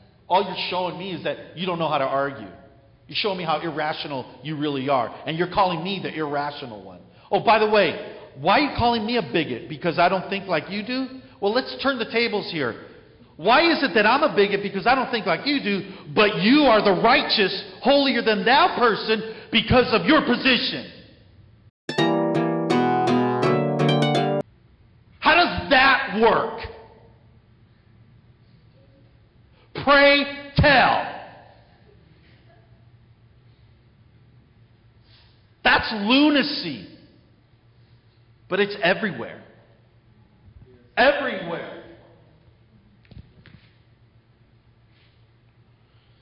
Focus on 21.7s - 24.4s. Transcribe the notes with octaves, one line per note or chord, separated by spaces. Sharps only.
A5
E3 G3 A#3 A#5
E3 G3 A#3
B2 G#3 B3 F#5
B2 G#3 B3 F5
D3 F#3 A#3 E5
D3 F#3 A#3
G5
F#5
D3 G3 A#3 F5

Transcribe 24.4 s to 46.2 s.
How does that work? Pray tell. That's lunacy. But it's everywhere. Everywhere.